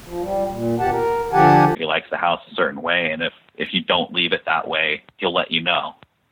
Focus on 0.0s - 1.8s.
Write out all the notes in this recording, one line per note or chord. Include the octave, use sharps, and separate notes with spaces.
F3
G3
A#2
D#2 B2 G4 F#5 A5
A#4
D3 F3 G4 F#5 G#5 A5